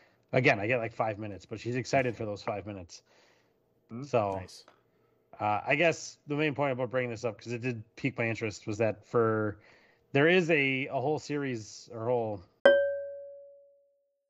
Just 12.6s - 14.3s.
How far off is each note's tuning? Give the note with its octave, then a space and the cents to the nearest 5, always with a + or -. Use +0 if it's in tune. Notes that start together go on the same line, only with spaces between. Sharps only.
C#5 +25